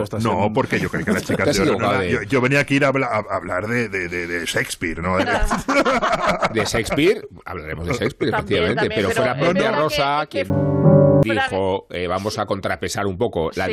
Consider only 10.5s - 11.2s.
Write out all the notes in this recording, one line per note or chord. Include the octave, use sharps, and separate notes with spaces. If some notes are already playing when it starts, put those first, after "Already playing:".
Already playing: G2 D3 G3 C#4 G4
G2 D3 G3 C#4 G4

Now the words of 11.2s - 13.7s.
que dijo, eh, vamos a contrapesar un poco la Sí.